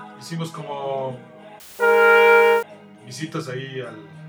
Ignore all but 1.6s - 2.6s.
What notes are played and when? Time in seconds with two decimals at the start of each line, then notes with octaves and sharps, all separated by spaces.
1.79 G#3 A#4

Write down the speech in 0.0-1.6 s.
hicimos como